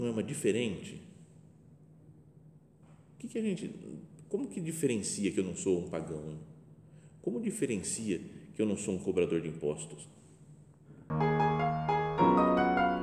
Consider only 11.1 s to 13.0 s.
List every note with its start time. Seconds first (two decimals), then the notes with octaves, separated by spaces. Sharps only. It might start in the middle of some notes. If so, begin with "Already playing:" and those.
Already playing: D#2 D#3 A#3
11.20 G#4 G#5
11.40 G#4 G#5
11.59 F5
11.88 G#4 G#5
12.18 C#2 C#3 F#3 B3 F4 A#4 A#5
12.37 D#5 D#6
12.57 F#5 F#6
12.77 F5 F6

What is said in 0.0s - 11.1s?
ama diferente, o que, que a gente, como que diferencia que eu não sou um pagão? Como diferencia que eu não sou um cobrador de impostos?